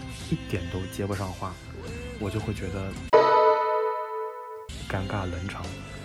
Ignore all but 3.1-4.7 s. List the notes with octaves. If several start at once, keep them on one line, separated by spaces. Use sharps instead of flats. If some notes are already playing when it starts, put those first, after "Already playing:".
A4 B4 D#5 B5